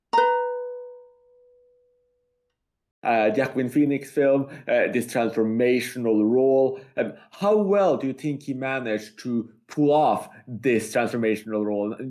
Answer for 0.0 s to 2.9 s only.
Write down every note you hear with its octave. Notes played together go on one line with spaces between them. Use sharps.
B4 A#5